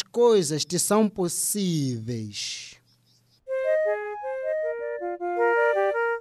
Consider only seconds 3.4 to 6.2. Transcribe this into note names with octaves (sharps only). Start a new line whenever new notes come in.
C5
D#5
G#4
G#5
C5
D#5
A#4
D5
F4
F4
A#4
D5
G4
A#4